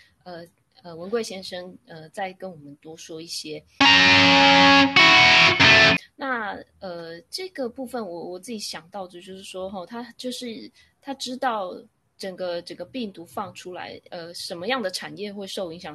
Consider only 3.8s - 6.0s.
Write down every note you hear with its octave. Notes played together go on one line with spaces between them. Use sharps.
C#4 A#5
E4 F#4
F#2 A3